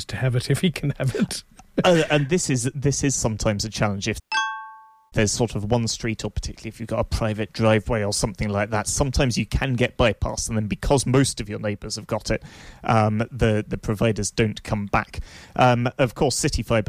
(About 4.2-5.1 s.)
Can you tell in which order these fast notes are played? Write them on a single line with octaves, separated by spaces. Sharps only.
A5 G6 C#6